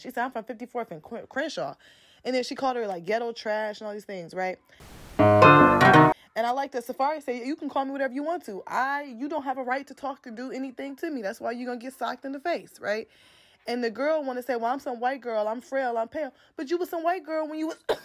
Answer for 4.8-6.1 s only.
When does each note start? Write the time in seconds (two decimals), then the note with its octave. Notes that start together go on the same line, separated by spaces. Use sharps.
5.19 G#2
5.42 D3 D4 F4 C5 E6 D#7
5.60 G1
5.81 C3 G3 F#4
5.93 C3 D#3 D#4